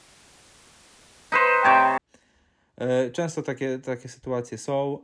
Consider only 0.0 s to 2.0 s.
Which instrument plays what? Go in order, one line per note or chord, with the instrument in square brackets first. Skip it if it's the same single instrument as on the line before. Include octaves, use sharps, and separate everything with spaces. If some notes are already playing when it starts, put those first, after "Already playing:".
[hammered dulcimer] D#4 B4 C5
[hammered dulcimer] C3 C#5 A5 [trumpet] G5